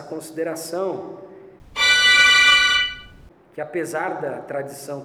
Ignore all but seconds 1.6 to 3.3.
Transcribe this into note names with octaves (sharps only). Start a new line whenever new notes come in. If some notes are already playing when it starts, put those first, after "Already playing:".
D6 F#6 B6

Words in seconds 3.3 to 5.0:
que, apesar da tradição